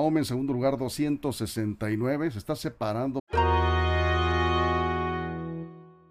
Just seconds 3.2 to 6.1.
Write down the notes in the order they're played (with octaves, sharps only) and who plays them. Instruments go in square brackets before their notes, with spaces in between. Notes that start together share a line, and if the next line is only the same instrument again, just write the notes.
[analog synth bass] E2 [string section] F4 D#5 G#5 [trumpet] F#4 [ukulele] A#4 C5 A#5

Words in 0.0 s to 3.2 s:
Ahome en segundo lugar 269. Se está separando